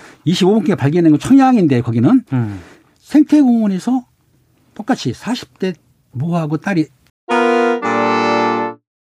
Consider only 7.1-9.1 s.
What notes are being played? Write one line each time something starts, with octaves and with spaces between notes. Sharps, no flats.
B3 F4 A#4
A#2 G3 D4 F4 A4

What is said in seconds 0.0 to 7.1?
25분께 발견된 건 청양인데 거기는 음. 생태공원에서 똑같이 40대 모하고 딸이